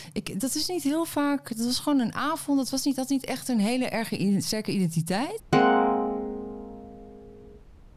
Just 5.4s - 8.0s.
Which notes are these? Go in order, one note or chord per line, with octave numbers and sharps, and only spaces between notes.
G#3 A#3 C4 F#5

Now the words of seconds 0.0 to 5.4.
Ik, dat is niet heel vaak. Dat was gewoon een avond. Dat was niet, dat niet echt een hele erge sterke identiteit.